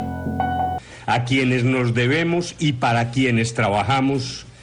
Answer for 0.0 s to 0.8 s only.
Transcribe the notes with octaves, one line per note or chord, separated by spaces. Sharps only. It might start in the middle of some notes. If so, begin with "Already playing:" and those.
Already playing: F1 F#5
F1
F#5
F#5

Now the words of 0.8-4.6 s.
a quienes nos debemos y para quienes trabajamos